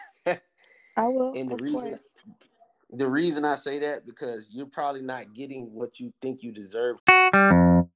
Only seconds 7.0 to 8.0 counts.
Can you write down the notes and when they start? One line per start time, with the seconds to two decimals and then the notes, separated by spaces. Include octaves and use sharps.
7.08 F#4
7.33 G3
7.51 F2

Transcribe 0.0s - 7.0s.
I will. And the reason course. the reason I say that because you're probably not getting what you think you deserve